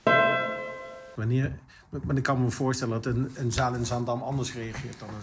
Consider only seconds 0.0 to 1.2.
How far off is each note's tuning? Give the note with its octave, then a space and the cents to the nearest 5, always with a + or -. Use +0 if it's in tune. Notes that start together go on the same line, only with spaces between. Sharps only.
C5 +0 E5 +35